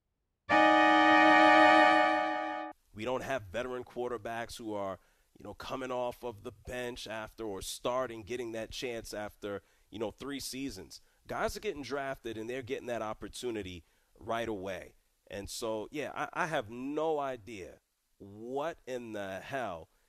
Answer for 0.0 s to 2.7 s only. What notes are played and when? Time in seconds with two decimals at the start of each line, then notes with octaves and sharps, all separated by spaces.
0.50 D#4 D5 D#5 F#5 G#5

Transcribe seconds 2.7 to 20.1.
We don't have veteran quarterbacks who are, you know, coming off of the bench after or starting, getting that chance after, you know, three seasons. Guys are getting drafted and they're getting that opportunity right away. And so, yeah, I, I have no idea what in the hell